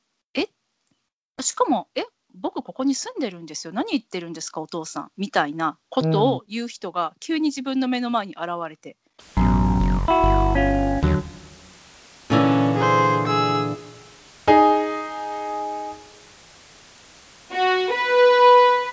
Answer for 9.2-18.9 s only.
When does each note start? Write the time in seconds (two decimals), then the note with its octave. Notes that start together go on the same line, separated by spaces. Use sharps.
9.37 A1 F#2 B2
9.80 F#1
10.08 E4 F#4
10.23 G1
10.55 C#4 F4
11.03 D#2 D3 F#3
12.30 A#2 D3 E3 C#4
12.77 G#4 C5
13.27 G#4 E6
14.48 D#4 G#4 G#5
17.51 F#4
17.92 B4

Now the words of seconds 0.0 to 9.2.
えしかもえ僕ここに住んでるんですよ。何言ってるんですかお父さん。みたいなことを言う人が急に自分の目の前に現れて、